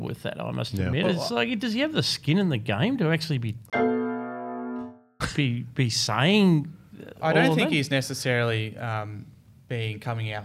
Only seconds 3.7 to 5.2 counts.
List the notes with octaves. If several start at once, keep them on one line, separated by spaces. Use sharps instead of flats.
B2 A4 F5 G6 C7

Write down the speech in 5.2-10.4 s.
be be saying? I don't think that? he's necessarily um, being coming out